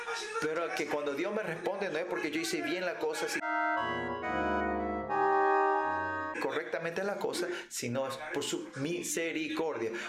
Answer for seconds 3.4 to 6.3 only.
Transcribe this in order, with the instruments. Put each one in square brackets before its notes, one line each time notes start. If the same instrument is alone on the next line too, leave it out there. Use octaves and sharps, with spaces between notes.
[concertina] D#4 E5 F5
[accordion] E2 A#2 [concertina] C#5 B5
[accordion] D2 G#2 A#3 [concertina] E4 D#5 F#5
[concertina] E5
[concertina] D#4 C#5 D#5 [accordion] G4 G#5
[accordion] F#2